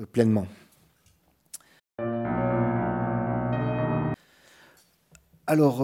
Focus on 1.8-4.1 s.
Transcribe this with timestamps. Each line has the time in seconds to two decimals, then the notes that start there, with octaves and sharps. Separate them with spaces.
1.98 A#2 D5
2.25 B1
2.38 C#5
2.50 A#2
2.76 B1
3.02 A#2
3.27 B1
3.53 D3 D#5
3.78 D#2